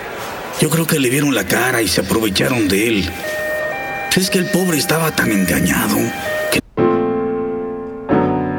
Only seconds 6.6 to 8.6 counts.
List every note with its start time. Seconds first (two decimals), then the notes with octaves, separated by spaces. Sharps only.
6.77 A#2 F3 A3 C4 F4
8.09 F#2 D3 F#3 B3